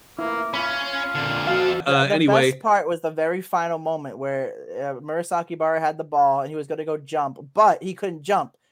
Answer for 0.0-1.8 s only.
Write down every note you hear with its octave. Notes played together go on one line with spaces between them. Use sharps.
A#3 E4
C#4 F4 B5
A#2 D3
F3 F#4 A4 F5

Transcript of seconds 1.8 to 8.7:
The- the, uh, the anyway, best part was the very final moment where uh, Murasakibara had the ball and he was going to go jump, but he couldn't jump.